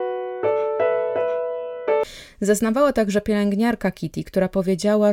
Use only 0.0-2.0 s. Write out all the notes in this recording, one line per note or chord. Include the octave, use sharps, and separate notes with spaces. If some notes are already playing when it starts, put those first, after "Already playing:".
Already playing: F#4 B4
A4 D5
B4 E5
B4 E5
A4 D5